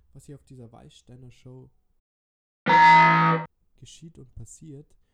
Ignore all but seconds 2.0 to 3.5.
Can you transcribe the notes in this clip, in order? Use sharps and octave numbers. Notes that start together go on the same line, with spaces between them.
E3 A#5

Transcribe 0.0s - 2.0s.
was hier auf dieser Weißsteiner Show